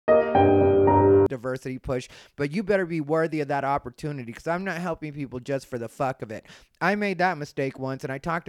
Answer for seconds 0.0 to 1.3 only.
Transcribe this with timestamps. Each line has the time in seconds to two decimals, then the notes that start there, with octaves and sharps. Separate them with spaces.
0.08 A#3 D#5
0.35 G2 G5
0.61 G2
0.87 G2 A#5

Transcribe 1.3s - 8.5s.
diversity push, but you better be worthy of that opportunity because I'm not helping people just for the fuck of it. I made that mistake once, and I talked